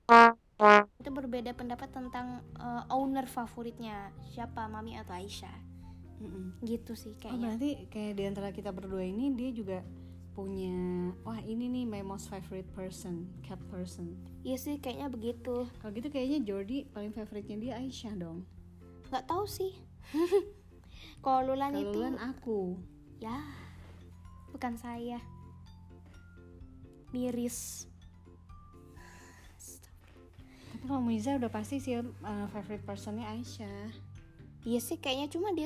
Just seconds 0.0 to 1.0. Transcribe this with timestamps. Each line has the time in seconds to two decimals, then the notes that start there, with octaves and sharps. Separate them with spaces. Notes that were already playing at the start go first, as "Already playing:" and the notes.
0.10 A#3
0.61 G#3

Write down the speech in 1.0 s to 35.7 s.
itu berbeda pendapat tentang eh, owner favoritnya siapa, mami atau Aisyah. Mm-mm. Gitu sih Oh kayaknya. berarti kayak di antara kita berdua ini dia juga punya wah ini nih my most favorite person cat person Iya sih kayaknya begitu. kalau gitu kayaknya Jordi paling favoritnya dia Aisyah dong Nggak tahu sih. Kalau Lulan kalau itu Lulan aku ya bukan saya. Miris. kalau Muiza udah pasti sih uh, favorite personnya Aisyah Iya sih kayaknya cuma dia